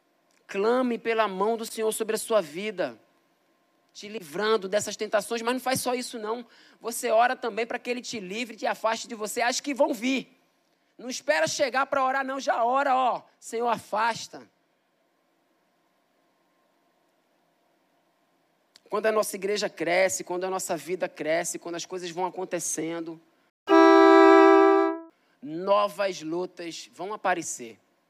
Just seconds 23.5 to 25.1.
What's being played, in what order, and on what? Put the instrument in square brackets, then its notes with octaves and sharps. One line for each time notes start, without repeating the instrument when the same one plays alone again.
[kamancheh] E4 [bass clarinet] G4